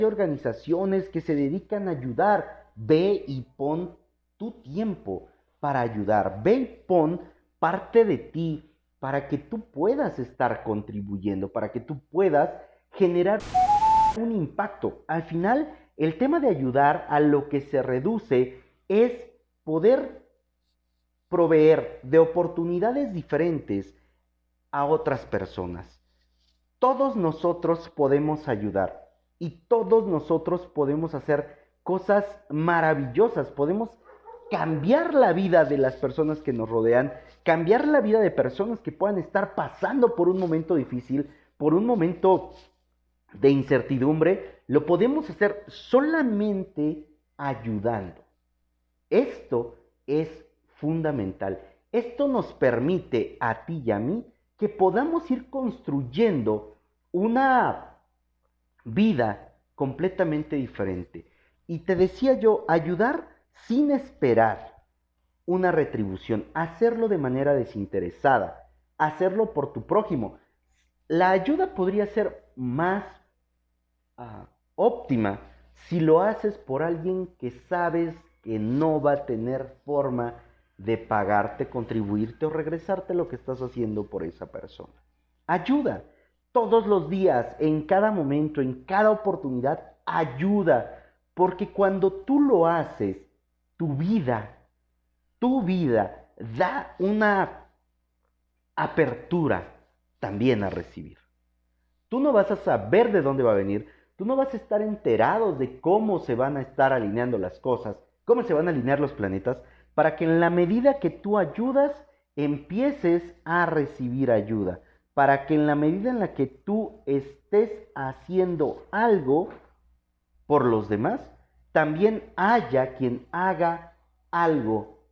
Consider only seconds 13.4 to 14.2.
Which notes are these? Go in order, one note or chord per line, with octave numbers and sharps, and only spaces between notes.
F#5
G#5
A5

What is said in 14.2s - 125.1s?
un impacto. Al final, el tema de ayudar a lo que se reduce es poder proveer de oportunidades diferentes a otras personas. Todos nosotros podemos ayudar y todos nosotros podemos hacer cosas maravillosas, podemos cambiar la vida de las personas que nos rodean, cambiar la vida de personas que puedan estar pasando por un momento difícil, por un momento de incertidumbre, lo podemos hacer solamente ayudando. Esto es fundamental. Esto nos permite a ti y a mí que podamos ir construyendo una vida completamente diferente. Y te decía yo, ayudar sin esperar una retribución, hacerlo de manera desinteresada, hacerlo por tu prójimo. La ayuda podría ser más ah, óptima si lo haces por alguien que sabes que no va a tener forma de pagarte, contribuirte o regresarte lo que estás haciendo por esa persona. Ayuda. Todos los días, en cada momento, en cada oportunidad, ayuda. Porque cuando tú lo haces, tu vida, tu vida da una apertura también a recibir. Tú no vas a saber de dónde va a venir, tú no vas a estar enterado de cómo se van a estar alineando las cosas, cómo se van a alinear los planetas, para que en la medida que tú ayudas, empieces a recibir ayuda, para que en la medida en la que tú estés haciendo algo por los demás, también haya quien haga algo